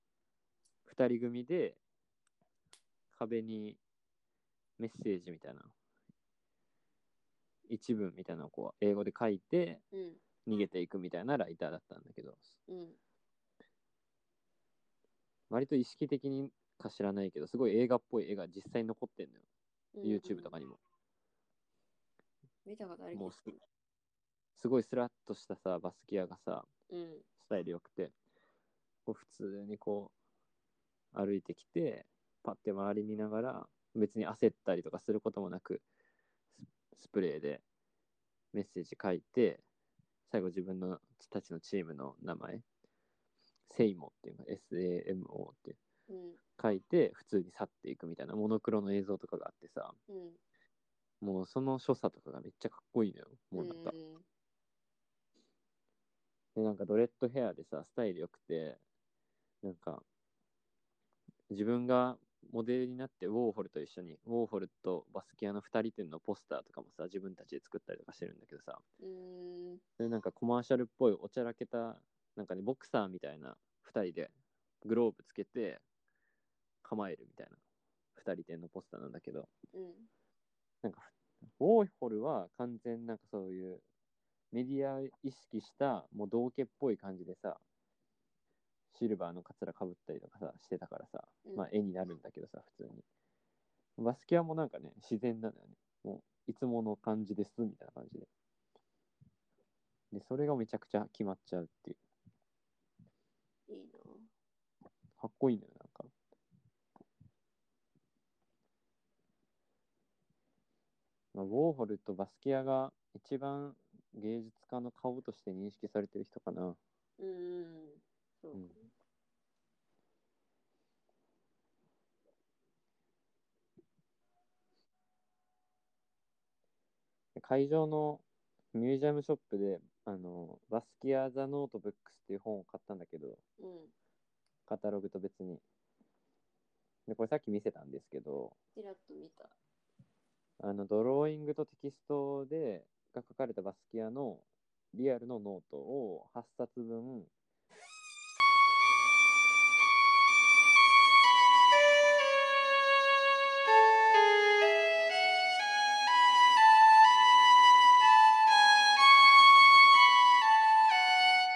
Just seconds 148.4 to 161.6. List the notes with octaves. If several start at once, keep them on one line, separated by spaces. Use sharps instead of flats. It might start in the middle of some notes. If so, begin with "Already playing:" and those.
Already playing: C#6
D6
C#6
D6
C#6
B5
D5
C#5
A4
G#4
E5
F#5
G#5
B5
A5
B5
A5
G#5
C#6
B5
A5
F#5